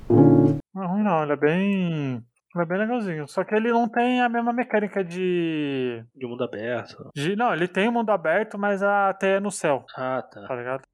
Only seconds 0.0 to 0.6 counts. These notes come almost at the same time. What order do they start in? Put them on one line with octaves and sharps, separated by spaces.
A#2 D3 C#4 D#4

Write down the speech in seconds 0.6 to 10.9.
Não é ruim não, ele é bem. É bem legalzinho. Só que ele não tem a mesma mecânica de. De mundo aberto. de não, ele tem o mundo aberto, mas a teia é no céu, Ah, tá. tá ligado?